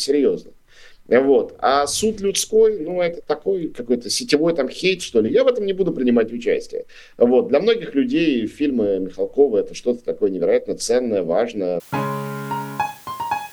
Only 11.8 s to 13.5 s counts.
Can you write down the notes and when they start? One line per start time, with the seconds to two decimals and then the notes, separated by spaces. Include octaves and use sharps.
11.92 C#3 G#3 C#4 G#5
12.51 A#5
12.80 G#5
13.07 C6
13.20 A#5
13.31 G#5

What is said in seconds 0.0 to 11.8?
серьезно. Вот. А суд людской, ну, это такой какой-то сетевой там хейт, что ли. Я в этом не буду принимать участие. Вот. Для многих людей фильмы Михалкова это что-то такое невероятно ценное, важное,